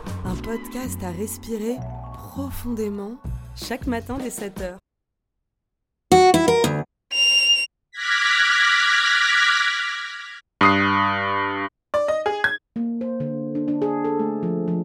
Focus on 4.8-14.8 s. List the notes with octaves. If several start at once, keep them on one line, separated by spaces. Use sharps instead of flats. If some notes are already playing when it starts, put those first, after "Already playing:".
F#4
E4
A#4
D2
F7
D6 F6 F#6 G#6 A#6 B6
G2 D#6 C7
D5
D#5
G#4
G#6
A#3
C5
D3
D4
D4
G#4
A4
A3
F3
F3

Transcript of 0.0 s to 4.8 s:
Un podcast à respirer profondément chaque matin dès 7h.